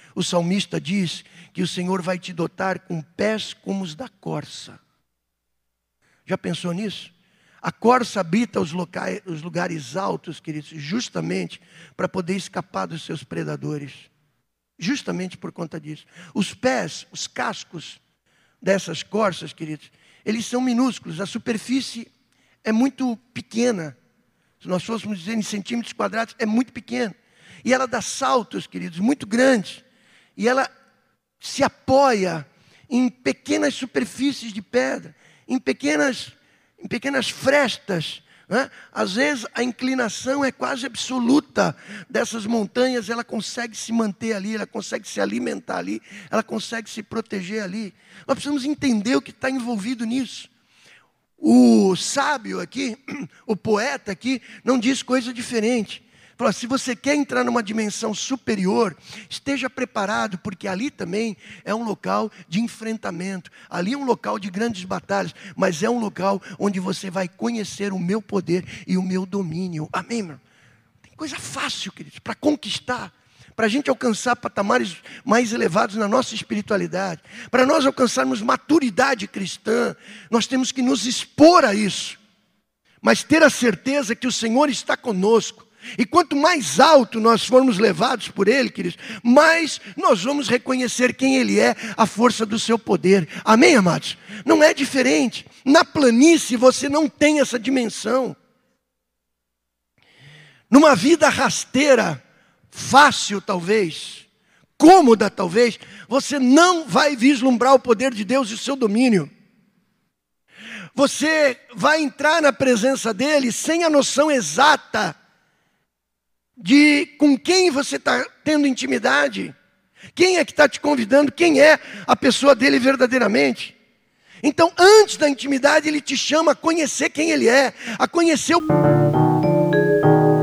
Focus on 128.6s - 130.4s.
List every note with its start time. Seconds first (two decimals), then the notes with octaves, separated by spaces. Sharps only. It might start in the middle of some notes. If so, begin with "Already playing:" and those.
Already playing: D#4
128.69 D3 F3
128.83 A#2 D3 F#3
129.13 B2 D#3 D#4
129.43 D3 F3 D5
129.73 G#4
130.03 B2 D#3 D#4